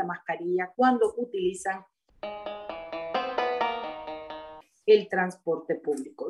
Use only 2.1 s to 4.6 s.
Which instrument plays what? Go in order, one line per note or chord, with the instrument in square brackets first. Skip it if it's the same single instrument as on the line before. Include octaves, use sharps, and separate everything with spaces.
[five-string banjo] G#3
G#3
E3
E3
B3 C4 C5
E3 B3 B4
A#3 B3 A#4
D#3
D#3
D#3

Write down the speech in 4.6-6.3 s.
el transporte público.